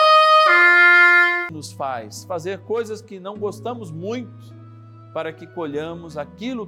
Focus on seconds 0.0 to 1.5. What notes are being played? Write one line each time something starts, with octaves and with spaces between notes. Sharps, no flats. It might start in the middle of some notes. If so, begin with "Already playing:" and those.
Already playing: D#5
F4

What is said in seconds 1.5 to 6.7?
nos faz fazer coisas que não gostamos muito, para que colhamos aquilo